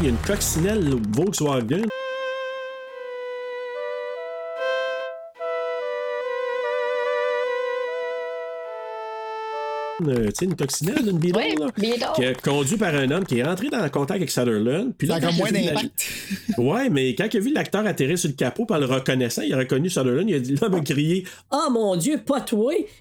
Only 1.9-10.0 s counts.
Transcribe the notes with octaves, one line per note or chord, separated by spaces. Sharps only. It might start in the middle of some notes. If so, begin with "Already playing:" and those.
Already playing: C5
B4
D5
E5
C5
B4 E5
D5
C5
D5
D5
C5
E5
A4
D5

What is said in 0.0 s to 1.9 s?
Il y a une coccinelle Volkswagen,